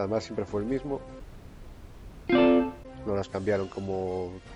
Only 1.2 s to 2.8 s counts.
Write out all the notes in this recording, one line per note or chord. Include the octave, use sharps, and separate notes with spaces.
C4 F4 A4 D5